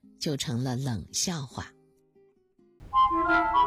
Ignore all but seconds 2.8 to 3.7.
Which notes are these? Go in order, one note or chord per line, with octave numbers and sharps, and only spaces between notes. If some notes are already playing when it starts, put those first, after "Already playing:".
G#5 C6
E4
E4 F5 A5 F6
A5
G#4 B5 C#6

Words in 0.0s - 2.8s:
就成了冷笑话。